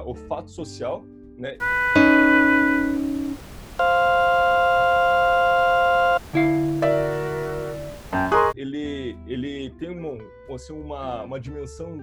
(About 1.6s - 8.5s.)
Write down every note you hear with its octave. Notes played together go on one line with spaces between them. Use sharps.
B4
C#4 D#4
C5 F5
D3 E4 F5
F#4 A#4 D5 E5
F#2 G5 A5 G6
G#4 A#4 D#5 C6 C#6 D#6 F#6